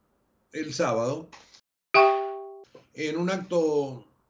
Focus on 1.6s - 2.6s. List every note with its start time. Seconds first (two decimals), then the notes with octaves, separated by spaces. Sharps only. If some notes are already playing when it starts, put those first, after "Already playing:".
1.94 G4 E5 G5 C#6